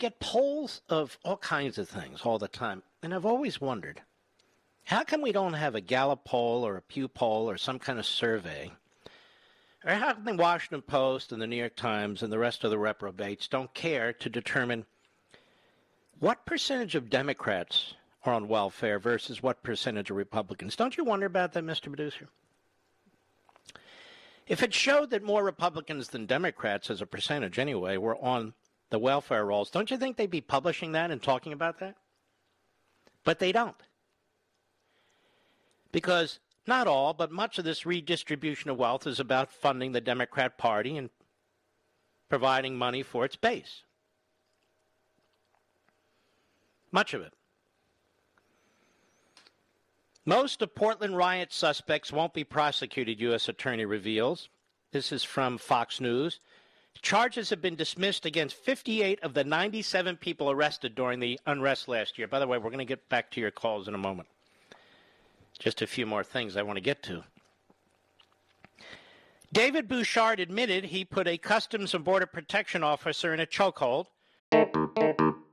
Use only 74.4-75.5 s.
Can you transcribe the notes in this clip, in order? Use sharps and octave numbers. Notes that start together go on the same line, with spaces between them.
D#3 A3
D#2
D#3 A3
D#2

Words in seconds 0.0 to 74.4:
get polls of all kinds of things all the time, and I've always wondered how come we don't have a Gallup poll or a Pew poll or some kind of survey? How come the Washington Post and the New York Times and the rest of the reprobates don't care to determine what percentage of Democrats are on welfare versus what percentage of Republicans? Don't you wonder about that, Mr. Producer? If it showed that more Republicans than Democrats, as a percentage anyway, were on the welfare rolls, don't you think they'd be publishing that and talking about that? But they don't. Because not all, but much of this redistribution of wealth is about funding the Democrat Party and providing money for its base. Much of it. Most of Portland riot suspects won't be prosecuted, U.S. Attorney reveals. This is from Fox News. Charges have been dismissed against 58 of the 97 people arrested during the unrest last year. By the way, we're going to get back to your calls in a moment. Just a few more things I want to get to. David Bouchard admitted he put a Customs and Border Protection officer in a chokehold.